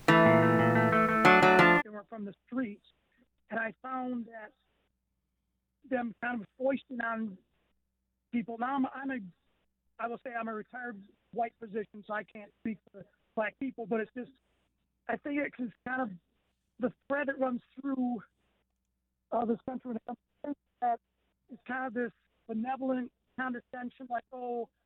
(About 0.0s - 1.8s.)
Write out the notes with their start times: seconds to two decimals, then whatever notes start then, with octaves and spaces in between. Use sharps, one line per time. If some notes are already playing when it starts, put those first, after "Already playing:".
0.08 E3 A3
0.26 A#2
0.42 A3
0.59 A#2
0.75 A3
0.92 A3
1.09 A3
1.25 F#3 D4
1.42 F#3 A3
1.59 F3 D4